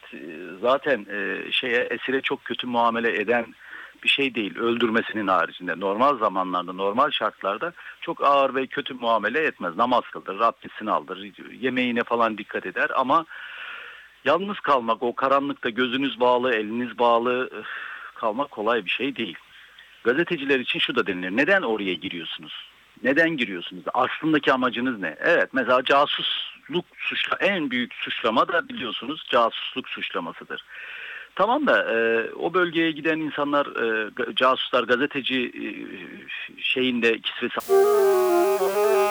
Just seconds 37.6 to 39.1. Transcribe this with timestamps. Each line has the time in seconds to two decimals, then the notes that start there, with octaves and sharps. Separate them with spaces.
37.69 A#3 G4
37.84 A#3 G#4
37.94 A3 G4
38.04 G#3
38.14 F#4
38.29 F4
38.44 G4
38.58 F#3 G4
38.67 G3
38.74 G#3 G#4
38.84 A3 G4
38.95 G#3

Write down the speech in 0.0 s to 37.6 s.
e, zaten e, şeye esire çok kötü muamele eden bir şey değil. Öldürmesinin haricinde normal zamanlarda, normal şartlarda çok ağır ve kötü muamele etmez. Namaz kıldır, abdestini aldır, yemeğine falan dikkat eder ama yalnız kalmak, o karanlıkta gözünüz bağlı, eliniz bağlı kalmak kolay bir şey değil. Gazeteciler için şu da denilir. Neden oraya giriyorsunuz? Neden giriyorsunuz? Aslındaki amacınız ne? Evet mesela casusluk suçla en büyük suçlama da biliyorsunuz casusluk suçlamasıdır. Tamam da e, o bölgeye giden insanlar e, casuslar gazeteci e, şeyinde kisvesi